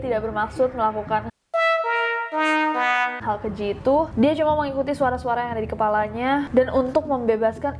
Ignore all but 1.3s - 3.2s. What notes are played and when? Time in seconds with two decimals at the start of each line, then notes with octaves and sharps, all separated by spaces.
1.54 E5
1.84 A#4
2.33 D#4
2.75 B3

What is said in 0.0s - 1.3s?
tidak bermaksud melakukan